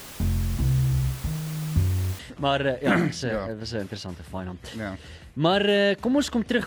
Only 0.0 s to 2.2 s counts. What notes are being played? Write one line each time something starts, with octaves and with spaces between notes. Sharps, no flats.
F1
D1 C2
D#3
F#2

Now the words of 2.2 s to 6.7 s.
Maar uh, ja, dit ja. was 'n interessante final. Ja. Maar uh, kom ons kom terug.